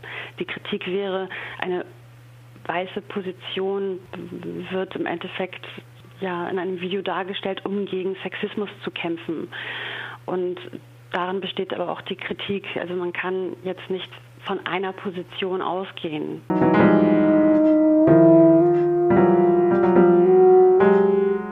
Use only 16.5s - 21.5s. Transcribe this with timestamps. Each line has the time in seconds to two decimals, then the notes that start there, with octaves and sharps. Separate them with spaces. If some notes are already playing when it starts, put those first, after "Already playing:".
Already playing: E3 F#3 D#4
16.61 E3 F#3
16.74 G#3
16.80 F3 G3
18.07 D#3 F3 E4
18.61 F4
19.10 G3
19.16 E3 F#3
19.71 G3
19.83 F#3
19.96 F3 G3
20.25 F#4
20.79 F#3 G#3 G4